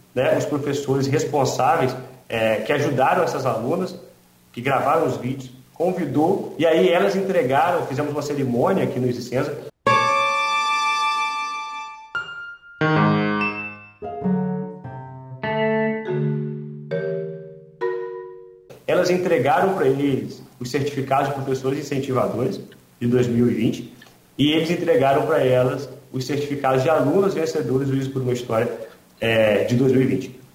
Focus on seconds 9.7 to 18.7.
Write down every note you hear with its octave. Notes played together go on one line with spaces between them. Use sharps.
C#5 A5 D6
F6
D#3
G#2
E7
G#4 D#5 F5
D3 F#3
C3
D3 A3
D3 A3 F#4 G#4
E3 G4 A#4 C#5
F#4 A#4 B5 A#6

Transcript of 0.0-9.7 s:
né, os professores responsáveis é, que ajudaram essas alunas, que gravaram os vídeos, convidou, e aí elas entregaram, fizemos uma cerimônia aqui no Existência,